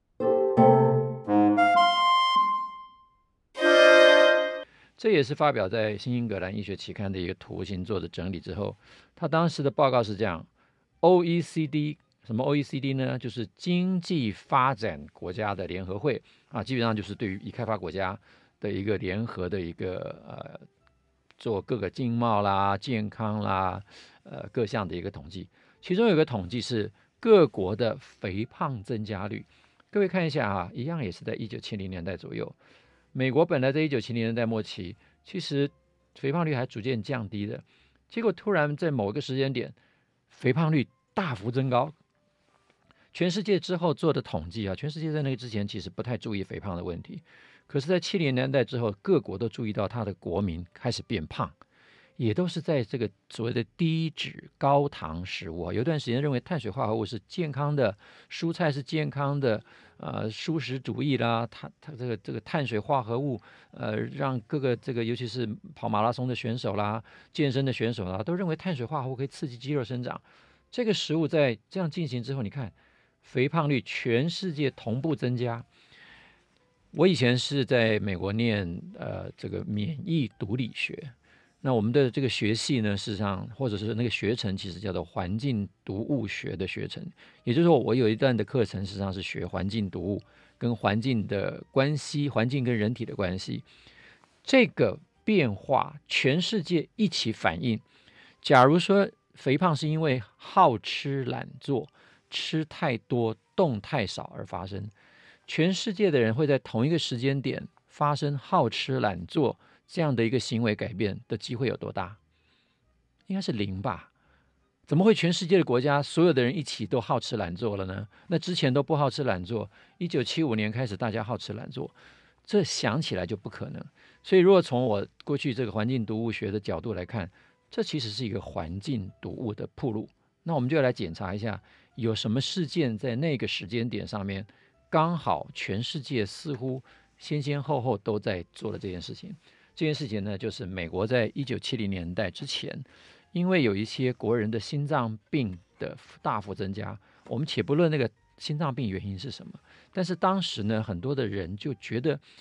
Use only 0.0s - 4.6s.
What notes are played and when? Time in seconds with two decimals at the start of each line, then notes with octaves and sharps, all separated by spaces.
0.20 G4 A4 C5
0.57 C3 A3 A4 C5
1.27 G#2
1.57 F5
1.76 C6
3.60 D4 F4 C5 D#5 G6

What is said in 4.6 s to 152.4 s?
这也是发表在《新英格兰医学期刊》的一个图形做的整理之后，他当时的报告是这样：OECD。什么 OECD 呢？就是经济发展国家的联合会啊，基本上就是对于已开发国家的一个联合的一个呃，做各个经贸啦、健康啦、呃各项的一个统计。其中有个统计是各国的肥胖增加率。各位看一下啊，一样也是在一九七零年代左右。美国本来在一九七零年代末期，其实肥胖率还逐渐降低的，结果突然在某个时间点，肥胖率大幅增高。全世界之后做的统计啊，全世界在那个之前其实不太注意肥胖的问题，可是，在七零年代之后，各国都注意到他的国民开始变胖，也都是在这个所谓的低脂高糖食物。有段时间认为碳水化合物是健康的，蔬菜是健康的，呃，蔬食主义啦，它它这个这个碳水化合物，呃，让各个这个尤其是跑马拉松的选手啦、健身的选手啦，都认为碳水化合物可以刺激肌肉生长。这个食物在这样进行之后，你看肥胖率全世界同步增加。我以前是在美国念呃这个免疫毒理学。那我们的这个学系呢，事实上或者是那个学程，其实叫做环境毒物学的学程。也就是说，我有一段的课程，实际上是学环境毒物跟环境的关系，环境跟人体的关系。这个变化，全世界一起反应。假如说肥胖是因为好吃懒做、吃太多、动太少而发生，全世界的人会在同一个时间点发生好吃懒做。这样的一个行为改变的机会有多大？应该是零吧？怎么会全世界的国家所有的人一起都好吃懒做了呢？那之前都不好吃懒做，一九七五年开始大家好吃懒做，这想起来就不可能。所以，如果从我过去这个环境毒物学的角度来看，这其实是一个环境毒物的铺路。那我们就来检查一下，有什么事件在那个时间点上面，刚好全世界似乎先先后后都在做了这件事情。这件事情呢，就是美国在一九七零年代之前，因为有一些国人的心脏病的大幅增加，我们且不论那个心脏病原因是什么，但是当时呢，很多的人就觉得